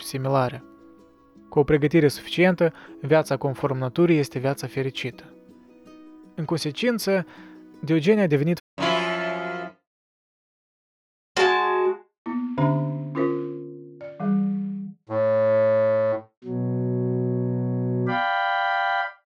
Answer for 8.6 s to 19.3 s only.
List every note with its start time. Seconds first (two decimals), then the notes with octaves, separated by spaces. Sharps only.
8.78 F#2 F3 E4
11.37 G#3 F#4 A5
12.26 A#3 B3 E4
12.58 D3 C#4 D4 G4 E5 A#5
13.15 C#4 E4 F4 A#4 C5
14.01 D5
14.20 E3 G3 G#4
15.09 A2
16.44 B2 F#3
18.07 D5 F5 G5 B5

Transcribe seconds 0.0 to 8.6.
similare. Cu o pregătire suficientă, viața conform naturii este viața fericită. În consecință, Diogene a devenit